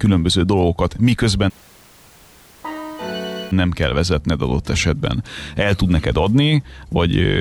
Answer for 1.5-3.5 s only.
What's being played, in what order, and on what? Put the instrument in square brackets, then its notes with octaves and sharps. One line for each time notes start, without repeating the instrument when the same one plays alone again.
[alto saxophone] D#4 [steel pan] A#5 B5
[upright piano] F#2 A3 A5 [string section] F#4 F#6 [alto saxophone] B4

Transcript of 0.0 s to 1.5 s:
különböző dolgokat miközben